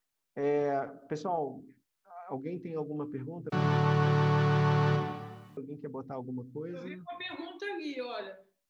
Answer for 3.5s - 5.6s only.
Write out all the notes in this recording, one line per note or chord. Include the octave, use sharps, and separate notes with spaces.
A2 D3 F#3